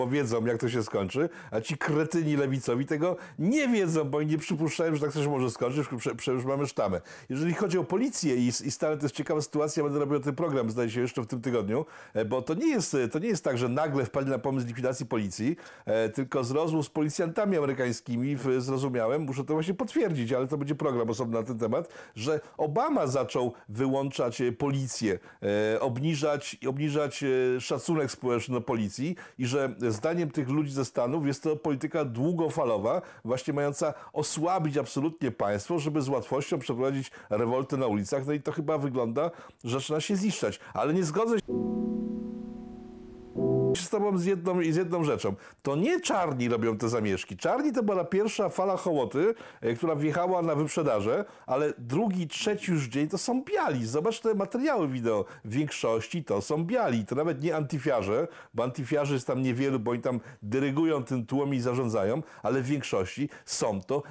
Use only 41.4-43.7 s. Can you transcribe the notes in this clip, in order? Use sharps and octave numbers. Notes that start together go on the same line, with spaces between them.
A2 F#3 B3
C3 G3 B3 E4